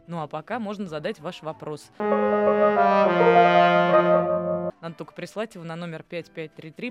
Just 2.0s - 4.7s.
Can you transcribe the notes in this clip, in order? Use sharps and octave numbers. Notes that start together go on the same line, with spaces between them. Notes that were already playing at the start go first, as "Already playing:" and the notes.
Already playing: G#3
C#5
C5
D#5
C#5
D#5
G3 F5
D#5
F3 C#5
A#4
F5
D#5
F5
D#5
C#5
F3 D#5
D#5
C#5
F3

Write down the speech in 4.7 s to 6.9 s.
Надо только прислать его на номер 5533.